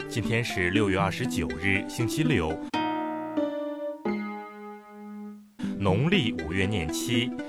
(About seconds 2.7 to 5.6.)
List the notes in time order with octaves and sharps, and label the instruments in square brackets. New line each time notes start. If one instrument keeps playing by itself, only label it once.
[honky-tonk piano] A#1 [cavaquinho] D#4
[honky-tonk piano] D4
G#3 C7